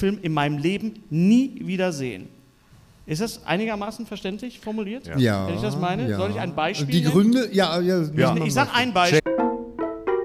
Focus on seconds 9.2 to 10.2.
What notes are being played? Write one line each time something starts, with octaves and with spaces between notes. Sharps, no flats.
E4 C5
A#3 B3 E4 A#4 F5 A5
E4 A4 E5
F#4 G4 A#4 G5 B5 A#6